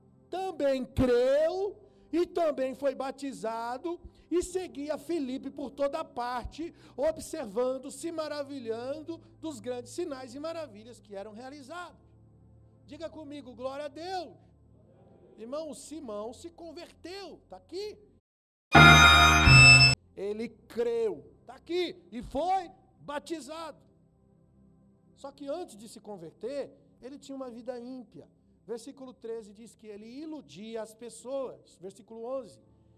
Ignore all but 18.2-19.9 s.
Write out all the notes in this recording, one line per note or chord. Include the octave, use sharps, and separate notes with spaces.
D#2 F5 D#6 F6
C3 E7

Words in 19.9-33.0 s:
Ele creu, está aqui. E foi batizado. Só que antes de se converter, ele tinha uma vida ímpia. Versículo 13 diz que ele iludia as pessoas. Versículo 11.